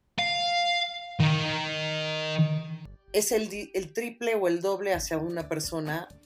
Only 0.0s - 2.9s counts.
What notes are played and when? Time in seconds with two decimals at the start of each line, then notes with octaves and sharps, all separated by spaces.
0.18 F5
1.20 D#3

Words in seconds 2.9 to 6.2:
es el, el triple o el doble hacia una persona